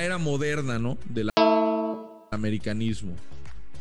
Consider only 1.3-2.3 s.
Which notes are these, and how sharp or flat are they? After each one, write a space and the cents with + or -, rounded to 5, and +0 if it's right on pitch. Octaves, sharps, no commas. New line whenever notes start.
A3 +20 E4 -25